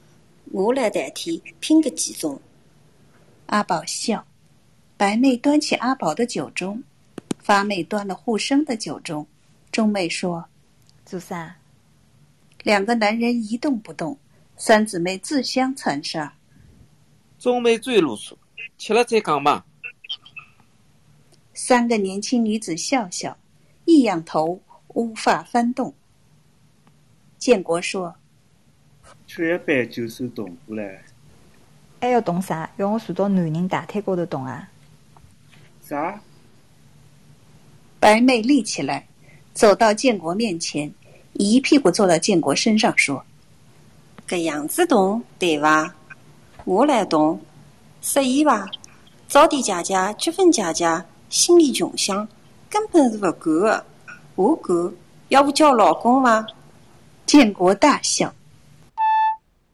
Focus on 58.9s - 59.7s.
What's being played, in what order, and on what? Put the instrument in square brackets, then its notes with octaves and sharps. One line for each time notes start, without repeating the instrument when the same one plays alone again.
[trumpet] A5